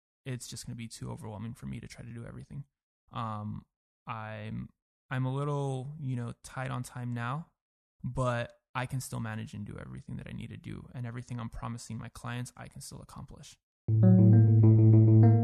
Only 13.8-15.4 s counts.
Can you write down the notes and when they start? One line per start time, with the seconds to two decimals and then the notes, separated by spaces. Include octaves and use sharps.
13.88 A2
14.03 F#3
14.18 A2
14.33 A#3
14.48 A2
14.63 A2
14.78 A2
14.93 A2
15.08 A2
15.23 A#3